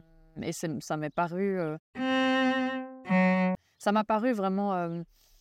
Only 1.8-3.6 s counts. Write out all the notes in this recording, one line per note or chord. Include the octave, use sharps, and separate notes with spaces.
C4
F#3